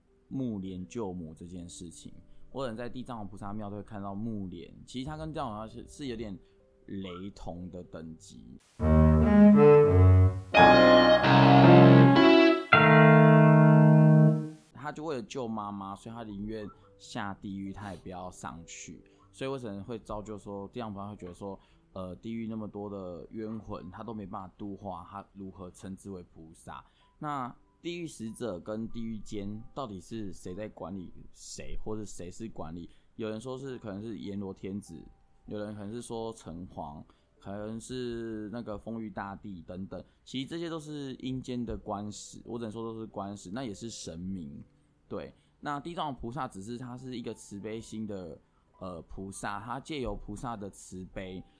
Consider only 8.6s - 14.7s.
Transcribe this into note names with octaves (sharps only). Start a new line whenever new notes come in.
D#2
G#3
D3
F#2
B1 C4 D4 F4 D#5 G#5 D#7
C2 C#4
F3 D#4
E4 F#4
D#3 A3 F5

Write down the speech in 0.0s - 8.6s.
木莲救母这件事情。我可能在地藏王菩萨庙都会看到木莲，其实他跟地藏王菩萨是是有点雷同的等级。